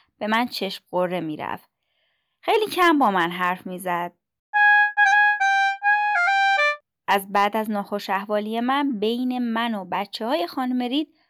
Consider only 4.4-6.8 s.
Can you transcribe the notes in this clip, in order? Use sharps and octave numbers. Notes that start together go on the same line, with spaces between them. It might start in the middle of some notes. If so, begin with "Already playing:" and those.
G#5
G#5
G5
G#5
G5
G#5
F5
G5
D5